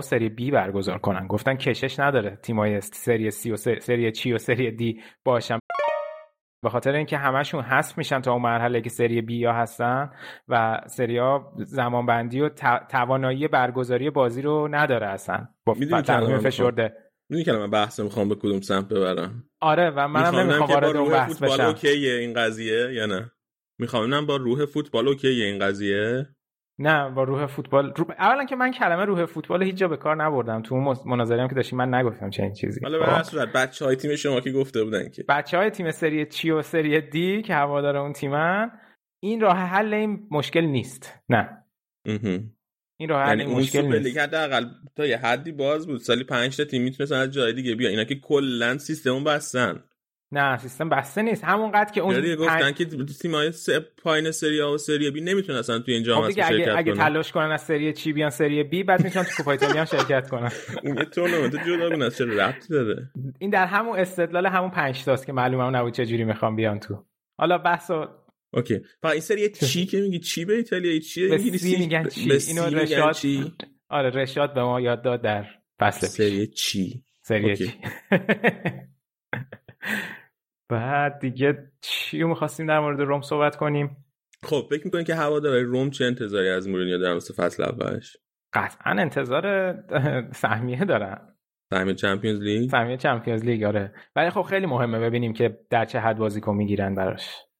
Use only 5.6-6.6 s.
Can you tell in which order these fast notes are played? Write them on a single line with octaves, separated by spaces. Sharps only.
F5 C#6 D5 A#5 D#5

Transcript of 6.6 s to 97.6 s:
به خاطر اینکه همشون حذف میشن تا اون مرحله که سری بی یا هستن و سری آ زمان بندی و توانایی برگزاری بازی رو نداره اصلا. با فشرده. می‌دونی که من بحث می‌خوام به کدوم سمت ببرم. آره و منم نمی‌خوام وارد اون بحث بشم. اوکیه این قضیه یا نه؟ می‌خوام با روح فوتبال اوکیه این قضیه؟ نه با روح فوتبال. رو... اولا که من کلمه روح فوتبال هیچ جا به کار نبردم. تو اون مناظره که داشتیم من نگفتم چه این چیزی. حالا به هر صورت بچه های تیم شما که گفته بودن که. بچه های تیم سری چی و سری دی که هوادار اون تیمن این راه حل این مشکل نیست. نه. این حل یعنی مشکل نیست لیگ حداقل تا یه حدی باز بود. سالی 5 تا تیم می‌تونستن از جای دیگه بیا اینا که کلا سیستم بستن. نه سیستم بسته نیست. همونقدر که اون دیگه گفتن که تیم‌های پایین سری آ و سری بی نمی‌تونن اصلا توی این جام شرکت اگه, اگه تلاش کنن از سری چی بیان سری بی بعد می‌تونن تو کوپا ایتالیا شرکت کنن. این یه تورنمنت جداگونه است چه ربطی داره؟ این در همون استدلال همون 5 تاست که معلومه اون نبود چه جوری می‌خوام بیان تو. حالا بحثو okay. فقط این سری چی که میگی؟ چی به ایتالیا؟ چی انگلیسی میگن چی؟ اینو رشاد آره رشاد به ما یاد داد در فصل سری چی؟ سری چی. بعد دیگه چی می‌خواستیم در مورد روم صحبت کنیم؟ خب فکر می‌کنین که هوادارهای روم چه انتظاری از مورینیو در مورد فصل اولش؟ قطعا انتظار سهمیه دارن سهمیه چمپیونز لیگ؟ سهمیه چمپیونز لیگ آره. ولی خب خیلی مهمه ببینیم که در چه حد بازیکن می‌گیرن براش.